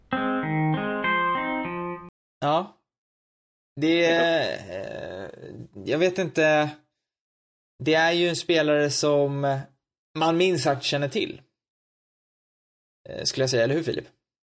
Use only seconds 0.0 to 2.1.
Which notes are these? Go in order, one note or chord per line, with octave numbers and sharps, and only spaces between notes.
G#3 C4
D#3
G#3 C4
F3 C5
C4 D#4
F3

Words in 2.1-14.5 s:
Ja. Det är, eh, jag vet inte. Det är ju en spelare som man minst sagt känner till. Eh, Skulle jag säga, eller hur Filip?